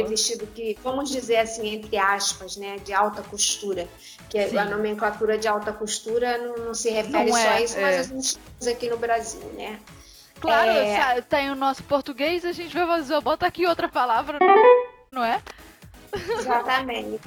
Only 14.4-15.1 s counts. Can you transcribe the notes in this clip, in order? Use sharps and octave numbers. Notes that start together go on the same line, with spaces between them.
F#4
G4
A4
B4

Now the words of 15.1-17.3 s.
não é? Exatamente.